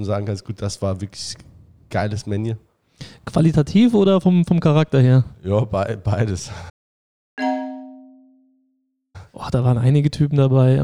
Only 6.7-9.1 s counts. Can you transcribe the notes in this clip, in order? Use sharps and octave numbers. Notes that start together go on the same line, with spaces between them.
C4 D#5 F#5 A#5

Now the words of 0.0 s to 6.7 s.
und sagen kannst, gut, das war wirklich geiles Menu? Qualitativ oder vom, vom Charakter her? Ja, be beides.